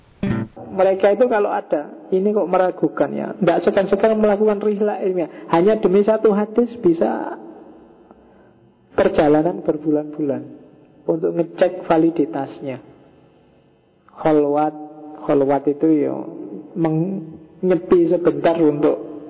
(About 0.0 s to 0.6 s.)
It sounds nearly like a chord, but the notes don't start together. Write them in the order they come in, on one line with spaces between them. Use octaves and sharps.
G3 C3 A2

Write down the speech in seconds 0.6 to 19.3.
Mereka itu kalau ada ini kok meragukan ya. Tidak sekan-sekan melakukan rihla ilmiah hanya demi satu hadis bisa perjalanan berbulan-bulan untuk ngecek validitasnya. Holwat holwat itu ya menyepi sebentar untuk